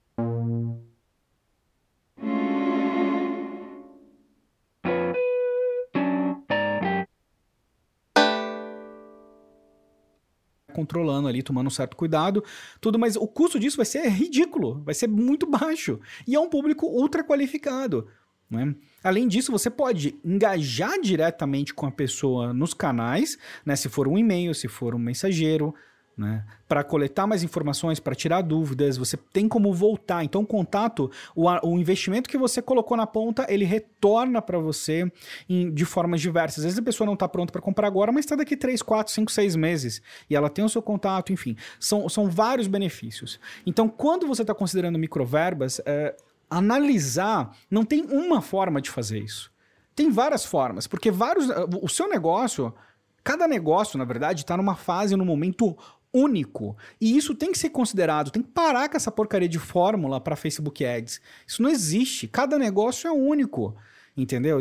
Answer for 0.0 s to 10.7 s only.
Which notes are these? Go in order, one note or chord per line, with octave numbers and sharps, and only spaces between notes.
A#2
G#3 A3 C#4 D4 F4 F#4
F2 F4 B4 C#5
B4
F#3 C#4 D4
G#2 D5 A#5
F#2 F4 G4
A3 D4 G4 B4